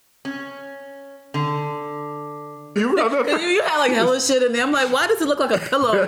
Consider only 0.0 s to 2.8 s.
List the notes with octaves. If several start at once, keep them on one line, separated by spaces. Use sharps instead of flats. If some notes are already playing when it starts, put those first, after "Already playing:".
C#4
D3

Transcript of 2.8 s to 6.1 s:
You you had like hella shit in there. I'm like, why does it look like a pillow?